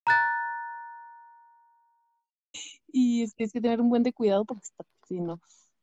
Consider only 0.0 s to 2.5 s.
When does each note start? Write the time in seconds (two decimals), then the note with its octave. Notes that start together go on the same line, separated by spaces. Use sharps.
0.07 A#5 F#6 A6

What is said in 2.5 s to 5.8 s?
Y es- tienes que tener un buen de cuidado porque está, si no.